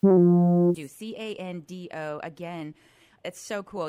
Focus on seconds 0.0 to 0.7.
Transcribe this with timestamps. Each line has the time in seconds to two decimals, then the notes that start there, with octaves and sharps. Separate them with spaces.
0.03 G3
0.10 F#3
0.17 F3